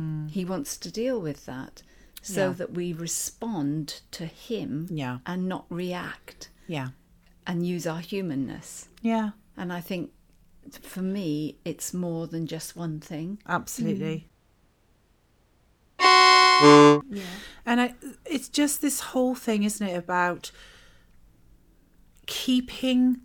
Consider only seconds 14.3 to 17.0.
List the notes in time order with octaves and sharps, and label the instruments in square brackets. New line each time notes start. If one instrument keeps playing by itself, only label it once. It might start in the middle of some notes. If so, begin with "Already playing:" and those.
[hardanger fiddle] F#4 C6
[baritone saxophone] D3